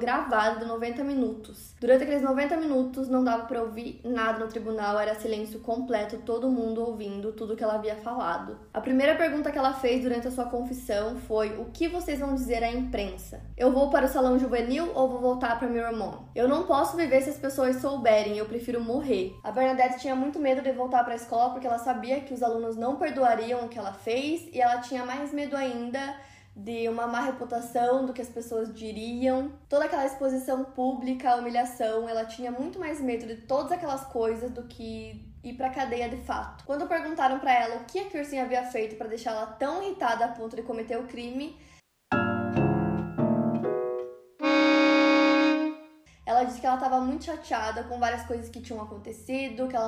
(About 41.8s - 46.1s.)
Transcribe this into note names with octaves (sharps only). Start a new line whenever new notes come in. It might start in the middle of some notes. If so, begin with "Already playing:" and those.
G2 A#2 E6 F6 G#6 E7
C#2 G#2 C#3 E3 E7
A#2 D#3 A3 A#3 D#5 E5
F#4 G#4 B4 D#5
C#4 D#4